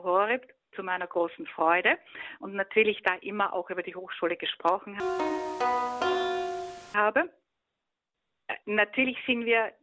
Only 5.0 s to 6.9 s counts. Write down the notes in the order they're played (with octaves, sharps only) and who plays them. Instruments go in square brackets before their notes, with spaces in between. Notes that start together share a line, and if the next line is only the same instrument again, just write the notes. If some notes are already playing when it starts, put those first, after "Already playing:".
Already playing: [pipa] F4 [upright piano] F#4
[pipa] D#4
B3
[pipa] F4 [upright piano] F#4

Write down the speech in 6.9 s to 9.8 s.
habe. Natürlich sind wir,